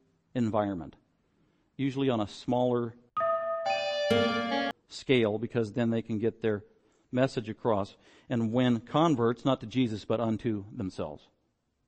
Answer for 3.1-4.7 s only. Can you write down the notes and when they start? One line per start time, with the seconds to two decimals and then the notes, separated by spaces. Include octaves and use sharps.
3.17 E5 D#6
3.66 D5 G5 D#7
4.10 A#3
4.51 C#4